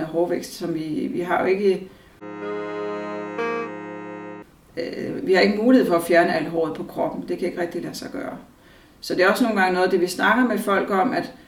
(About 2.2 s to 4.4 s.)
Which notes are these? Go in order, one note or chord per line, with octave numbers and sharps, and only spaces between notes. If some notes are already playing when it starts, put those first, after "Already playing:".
Already playing: G#2 F3
G#3
A#3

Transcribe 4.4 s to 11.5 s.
øh, vi har ikke mulighed for at fjerne alt håret på kroppen. Det kan ikke rigtig lade sig gøre. Så det er også nogle gange noget det, vi snakker med folk om, at,